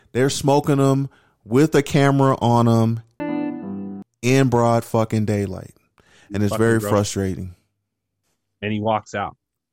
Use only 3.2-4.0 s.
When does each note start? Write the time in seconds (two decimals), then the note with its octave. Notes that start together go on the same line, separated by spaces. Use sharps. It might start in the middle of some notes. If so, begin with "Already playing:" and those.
Already playing: E3 D4
3.28 B3
3.62 G2